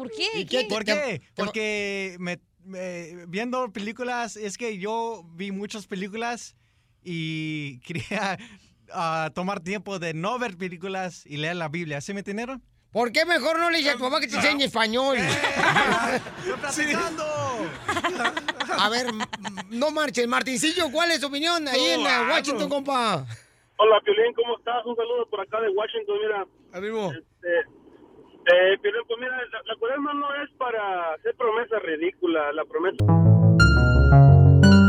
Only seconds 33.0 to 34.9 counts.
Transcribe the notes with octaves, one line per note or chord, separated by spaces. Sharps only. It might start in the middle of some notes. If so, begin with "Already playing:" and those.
Already playing: G#2
E3
A2
A2
C#2 F6
B2
C#2
C#3
F#2
F#2
G3 F#6
F6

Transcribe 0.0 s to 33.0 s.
¿Por qué? ¿Y qué. ¿Por qué? te- Porque me, me- viendo películas, es que yo vi muchas películas y quería ah, tomar tiempo de no ver películas y leer la Biblia. ¿Sí me entendieron? ¿Por qué mejor no le dices a tu papá que te enseñe español? ¡Estoy platicando! A ver, no marches. Martincillo, ¿cuál es tu opinión ahí en la Washington, compa? Hola, Piolín, ¿cómo estás? Un saludo por acá de Washington, mira. Arriba. Este, eh, Piolín, pues mira, la, la cuaresma no es para hacer promesas ridículas, la promesa